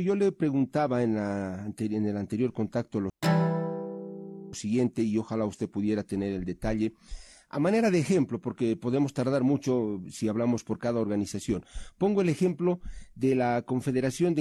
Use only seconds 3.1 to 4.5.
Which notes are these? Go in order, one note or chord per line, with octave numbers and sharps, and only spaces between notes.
E3 G3 A4